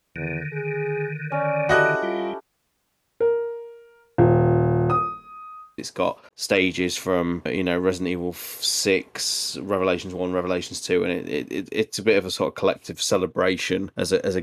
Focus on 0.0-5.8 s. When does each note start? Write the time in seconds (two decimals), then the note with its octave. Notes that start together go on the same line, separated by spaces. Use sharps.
0.16 E2 D3 D#3
0.53 G#4
1.32 C#4 D5
1.69 E4 F#4 G4 A4 D#5 F#6
2.03 G3 F4
3.20 A#4
4.18 D#1
4.90 D#6